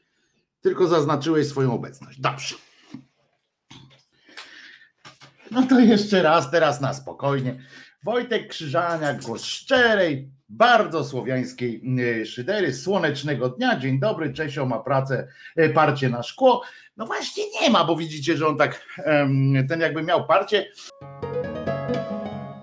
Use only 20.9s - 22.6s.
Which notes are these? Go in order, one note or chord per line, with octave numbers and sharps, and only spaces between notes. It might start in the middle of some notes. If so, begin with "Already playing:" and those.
Already playing: C#5
C#3
C#3 A#4
B4
D#2 C#5
D#5
C#3 C#5 E5
B3
C#5 E5
G#3
D#5 F#5
C#3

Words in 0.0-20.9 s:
Tylko zaznaczyłeś swoją obecność. Dobrze. No to jeszcze raz, teraz na spokojnie. Wojtek Krzyżania, głos szczerej, bardzo słowiańskiej e, szydery, słonecznego dnia. Dzień dobry, Czesio ma pracę, e, parcie na szkło. No właśnie nie ma, bo widzicie, że on tak, ten jakby miał parcie